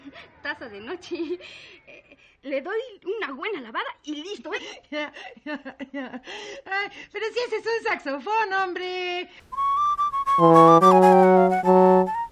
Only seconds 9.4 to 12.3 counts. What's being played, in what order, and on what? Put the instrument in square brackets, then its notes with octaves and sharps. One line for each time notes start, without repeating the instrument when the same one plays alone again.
[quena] C6
C#6
D6
D6
C#6
C#6
[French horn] E3 [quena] C6
[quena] C#6
D6
[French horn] F#3 [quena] D6
[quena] G#5
G#5
G5
F#5
F5
F#5
[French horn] F#3 [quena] A5
[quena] A5
A#5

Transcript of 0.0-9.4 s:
taza de noche. Le doy una buena lavada y listo. ¿eh? Ya, pero si ese es un saxofón, hombre.